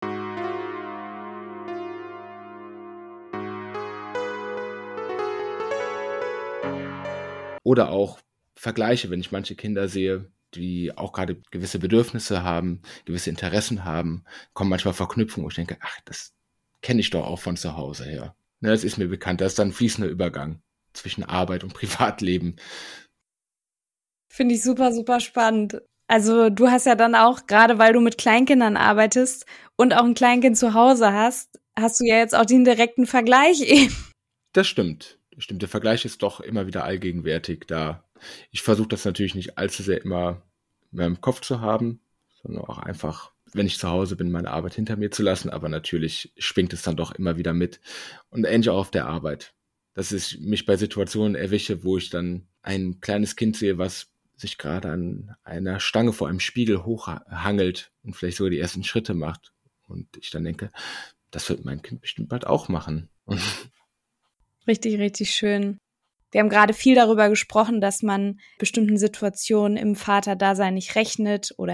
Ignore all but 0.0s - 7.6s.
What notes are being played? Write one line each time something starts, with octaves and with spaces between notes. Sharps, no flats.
G#2 F#4
F4
F#4
F4
G#2 F#4
G#4
B4
B4
A4
F#4
G#4
G#4
A4
C#5
B4
B4
F#2 C#3 D5
D5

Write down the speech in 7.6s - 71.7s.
Oder auch Vergleiche, wenn ich manche Kinder sehe, die auch gerade gewisse Bedürfnisse haben, gewisse Interessen haben, kommen manchmal Verknüpfungen, wo ich denke, ach, das kenne ich doch auch von zu Hause her. Ne, das ist mir bekannt, das ist dann ein fließender Übergang zwischen Arbeit und Privatleben. Finde ich super, super spannend. Also du hast ja dann auch, gerade weil du mit Kleinkindern arbeitest und auch ein Kleinkind zu Hause hast, hast du ja jetzt auch den direkten Vergleich eben. Das stimmt. Das stimmt. Der Vergleich ist doch immer wieder allgegenwärtig da. Ich versuche das natürlich nicht allzu sehr immer mehr im Kopf zu haben, sondern auch einfach, wenn ich zu Hause bin, meine Arbeit hinter mir zu lassen. Aber natürlich schwingt es dann doch immer wieder mit. Und ähnlich auch auf der Arbeit. Dass ich mich bei Situationen erwische, wo ich dann ein kleines Kind sehe, was sich gerade an einer Stange vor einem Spiegel hochhangelt und vielleicht sogar die ersten Schritte macht. Und ich dann denke, das wird mein Kind bestimmt bald auch machen. Richtig, richtig schön. Wir haben gerade viel darüber gesprochen, dass man bestimmten Situationen im Vaterdasein nicht rechnet oder